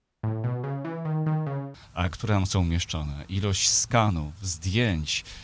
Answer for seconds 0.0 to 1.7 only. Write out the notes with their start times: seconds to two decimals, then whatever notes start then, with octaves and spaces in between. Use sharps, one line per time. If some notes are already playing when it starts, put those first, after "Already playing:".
0.23 A2
0.44 B2
0.64 C#3
0.85 E3
1.05 D#3
1.26 D#3
1.46 C#3